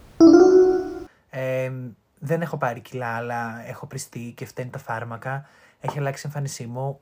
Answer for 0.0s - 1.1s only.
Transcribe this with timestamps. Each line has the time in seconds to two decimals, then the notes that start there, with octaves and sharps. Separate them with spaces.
0.20 E4
0.27 D4
0.33 F4
0.40 F#4